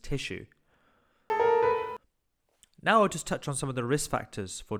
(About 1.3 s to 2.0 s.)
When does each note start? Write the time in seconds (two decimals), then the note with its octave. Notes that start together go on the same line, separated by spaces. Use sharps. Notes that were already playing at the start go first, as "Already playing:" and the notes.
Already playing: G#4 A4
1.40 A#4
1.63 B4